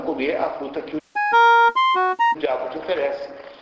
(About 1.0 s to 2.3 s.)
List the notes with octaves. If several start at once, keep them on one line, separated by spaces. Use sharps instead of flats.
G#5
A#4
C6
F#4
A#5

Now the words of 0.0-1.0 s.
comer a fruta que o